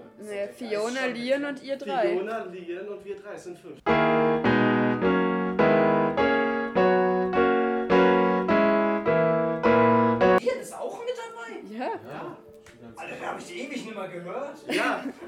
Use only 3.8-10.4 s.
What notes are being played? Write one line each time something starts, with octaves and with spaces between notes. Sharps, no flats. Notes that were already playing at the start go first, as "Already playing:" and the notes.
D#3 A#3 E4 G#4
B2 G#3 D#4
F#3 A#3 C#4
D#3 G#3 B3 E4
A#3 C#4 G#4 C#5
F#3 B3 F#4 C#5
A#3 C#4 F#4
F#3 A#3 C#4 F#4 B4
G#3 C#4 E4
E3 A#3 E4
A#2 A#3 E4 B4
F#3 B3 F#4 C#5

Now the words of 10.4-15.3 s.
Lian ist auch mit dabei? Ja. Ja. Alter, da habe ich die ewig nicht mehr gehört. Ja,